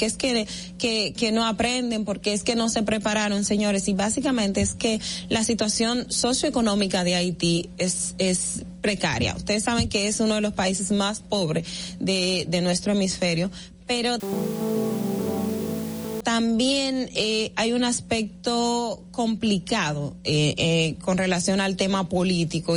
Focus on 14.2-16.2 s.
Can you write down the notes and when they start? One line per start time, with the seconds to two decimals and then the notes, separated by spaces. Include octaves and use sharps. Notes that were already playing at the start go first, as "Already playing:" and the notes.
14.22 G3
14.33 E3 A3
14.60 A3
14.76 C3
14.90 G3
15.18 F#2 A3
15.27 G3
15.37 A3
15.61 E3
16.04 A3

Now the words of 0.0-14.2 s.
es que, que que no aprenden, por qué es que no se prepararon, señores? Y básicamente es que la situación socioeconómica de Haití es es precaria. Ustedes saben que es uno de los países más pobres de, de nuestro hemisferio, pero